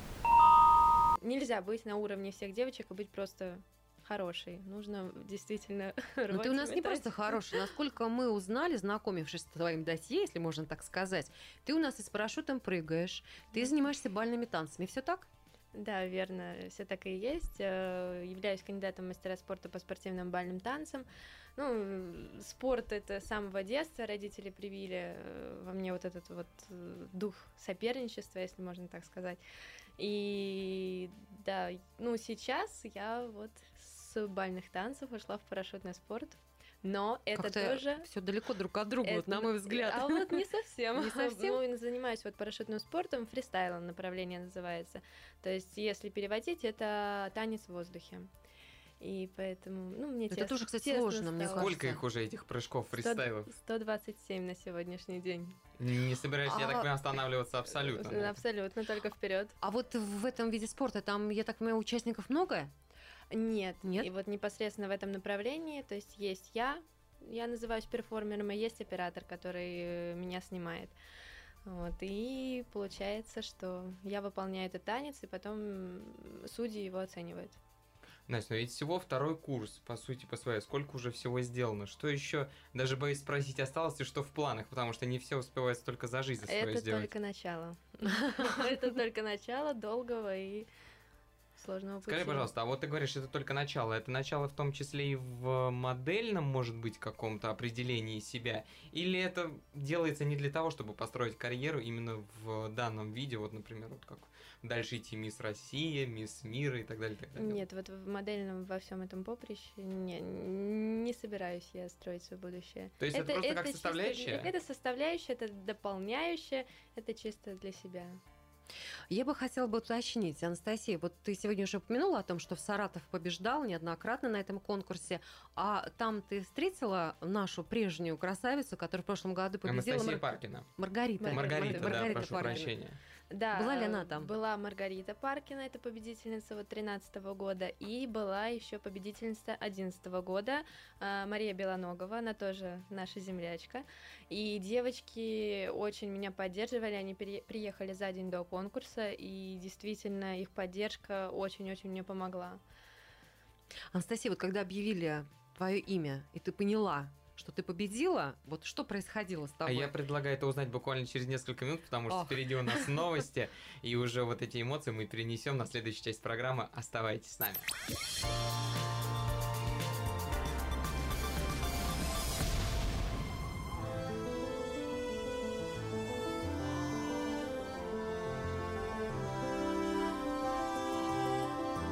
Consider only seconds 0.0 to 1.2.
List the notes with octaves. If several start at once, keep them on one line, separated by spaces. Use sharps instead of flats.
A#5
B5
D#6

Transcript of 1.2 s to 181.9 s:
нельзя быть на уровне всех девочек и быть просто хороший. Нужно действительно Но ты у нас не просто хороший. Насколько мы узнали, знакомившись с твоим досье, если можно так сказать, ты у нас и с парашютом прыгаешь, ты занимаешься бальными танцами. Все так? Да, верно, все так и есть. Э, являюсь кандидатом мастера спорта по спортивным бальным танцам. Ну, спорт это с самого детства родители привили э, во мне вот этот вот э, дух соперничества, если можно так сказать. И да, ну сейчас я вот с бальных танцев ушла в парашютный спорт. Но это тоже... Все далеко друг от друга, это... вот, на мой взгляд. А вот не совсем. Не совсем? Ну, занимаюсь вот парашютным спортом, фристайлом направление называется. То есть, если переводить, это танец в воздухе. И поэтому, ну, мне Это тесно, тоже, кстати, сложно, мне кажется. Сколько их уже, этих прыжков, фристайлов? 127 на сегодняшний день. Не собираешься, а... я так понимаю, останавливаться абсолютно? Абсолютно, только вперед. А вот в этом виде спорта там, я так понимаю, участников много? Нет, нет. И вот непосредственно в этом направлении, то есть есть я, я называюсь перформером, и есть оператор, который э, меня снимает. Вот, и получается, что я выполняю этот танец, и потом судьи его оценивают. Настя, но ведь всего второй курс, по сути, по своей. Сколько уже всего сделано? Что еще, даже боюсь спросить, осталось и что в планах? Потому что не все успевается только за жизнь свою Это сделать. только начало. Это только начало долгого и сложного пути. Скажи, пожалуйста, а вот ты говоришь, это только начало. Это начало в том числе и в модельном, может быть, каком-то определении себя? Или это делается не для того, чтобы построить карьеру именно в данном виде? Вот, например, вот как дальше идти Мисс Россия, Мисс Мира и так далее, так далее? Нет, вот в модельном во всем этом поприще не, не собираюсь я строить свое будущее. То есть это, это просто это как составляющая? Чисто, это составляющая, это дополняющая, это чисто для себя. Я бы хотела бы уточнить, Анастасия, вот ты сегодня уже упомянула о том, что в Саратов побеждал неоднократно на этом конкурсе, а там ты встретила нашу прежнюю красавицу, которая в прошлом году победила... Анастасия Мар... Паркина. Маргарита. Маргарита, Маргарита, да, прошу Паркина. прощения. Да. Была ли она там? Была Маргарита Паркина, это победительница вот 13 -го года, и была еще победительница 11 -го года а, Мария Белоногова, она тоже наша землячка. И девочки очень меня поддерживали, они приехали за день до конкурса, и действительно их поддержка очень-очень мне помогла. Анастасия, вот когда объявили твое имя, и ты поняла, что ты победила. Вот что происходило с тобой? А я предлагаю это узнать буквально через несколько минут, потому что Ох. впереди у нас новости, и уже вот эти эмоции мы перенесем на следующую часть программы. Оставайтесь с нами.